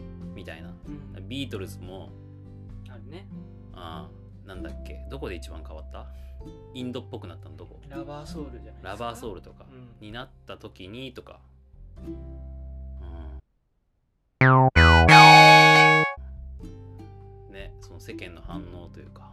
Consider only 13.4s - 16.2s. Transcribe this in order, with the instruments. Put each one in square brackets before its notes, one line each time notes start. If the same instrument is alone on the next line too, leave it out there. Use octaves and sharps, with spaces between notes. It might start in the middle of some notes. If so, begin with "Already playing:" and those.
[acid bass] C3
[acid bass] E2 [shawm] B4
[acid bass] D#3 [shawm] C#5 [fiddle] F#5 G#5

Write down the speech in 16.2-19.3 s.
ん。ねその世間の反応というか。